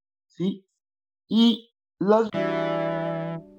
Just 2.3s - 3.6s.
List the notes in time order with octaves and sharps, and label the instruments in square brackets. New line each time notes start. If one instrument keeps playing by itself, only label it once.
[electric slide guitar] E3 [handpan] G3 D4 F#4 [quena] D5 [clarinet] E5